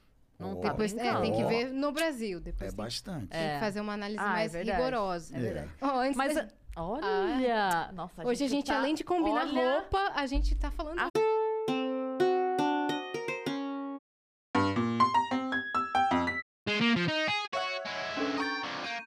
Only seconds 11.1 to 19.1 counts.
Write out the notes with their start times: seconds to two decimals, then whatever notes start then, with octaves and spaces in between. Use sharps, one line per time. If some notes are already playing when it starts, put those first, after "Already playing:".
11.15 A4
11.68 C4
12.20 F#4
12.59 D4
12.89 D#5
13.14 A#4
13.28 C5
13.46 C#4
14.55 G2
14.76 A#2
15.00 C6
15.14 A#5
15.31 C4
15.52 G#6
15.75 E6
15.95 G5
16.11 F2
16.27 B6
16.67 G#3
16.81 A#3
16.96 F3
17.08 D#4
17.28 G#4
17.53 F#4 C#5 E5 F#5
17.85 G#3 E4
18.17 C#4 D4 A4
18.38 D#5 G5 A#5 C#6 A6
18.64 F2 D3
18.84 A#3 G6 D#7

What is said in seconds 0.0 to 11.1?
Não Ó, tá Depois, é, tem que ver no Brasil. Depois É tem, bastante. tem que fazer uma análise Ah, é mais verdade. rigorosa. É antes Mas, da- olha... Nossa, Hoje a gente, tá- além de combinar olha, roupa, a gente tá falando ao